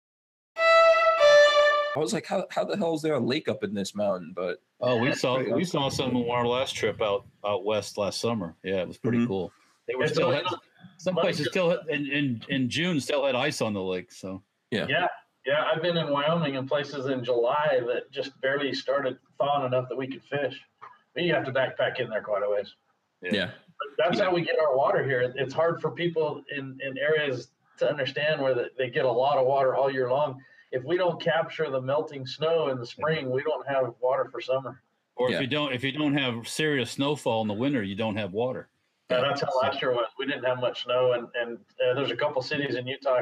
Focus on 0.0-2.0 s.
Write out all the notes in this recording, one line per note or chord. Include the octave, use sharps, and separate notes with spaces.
E5
D5